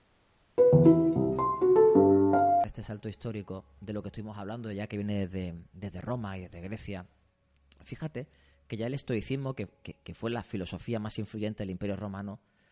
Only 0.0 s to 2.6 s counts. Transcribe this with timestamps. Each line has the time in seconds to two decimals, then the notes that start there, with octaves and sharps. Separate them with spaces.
0.58 B4
0.73 E2
0.85 E4
1.16 C2
1.39 C6
1.61 F#4
1.76 A4
1.95 G2
2.33 F5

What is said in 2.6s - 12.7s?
este salto histórico de lo que estuvimos hablando ya que viene desde, desde Roma y desde Grecia, fíjate que ya el estoicismo, que, que- que fue la filosofía más influyente del Imperio Romano